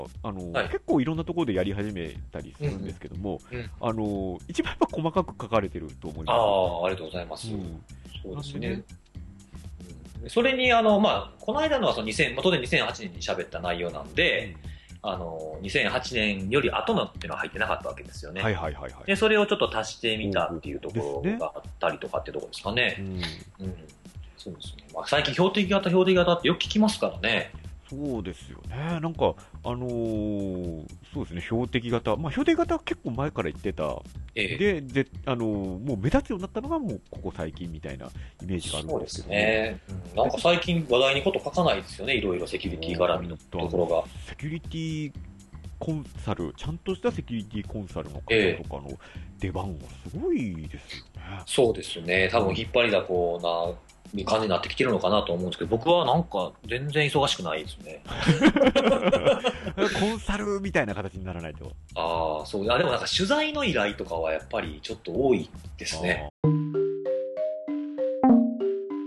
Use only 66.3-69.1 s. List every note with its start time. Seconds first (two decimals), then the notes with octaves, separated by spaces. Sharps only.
66.44 D#3 D4
66.74 G4
67.05 C5
67.37 D#5
67.68 D4
67.98 C5
68.24 C4
68.29 A#3 D#5
68.60 G4
68.90 D4